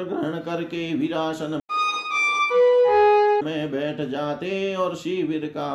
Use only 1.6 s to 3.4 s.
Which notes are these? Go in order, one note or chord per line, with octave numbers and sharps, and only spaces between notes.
D#6
D6
B4
G#4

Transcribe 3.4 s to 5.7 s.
में बैठ जाते और शिविर का